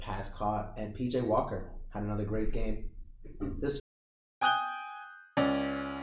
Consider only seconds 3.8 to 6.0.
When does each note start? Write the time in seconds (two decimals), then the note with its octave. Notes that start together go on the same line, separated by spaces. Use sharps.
4.41 G5 G#5 D#6 F#6 G6 G7
5.37 C#2 C#4 D5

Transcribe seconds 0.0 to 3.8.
pass caught, and PJ Walker had another great game. This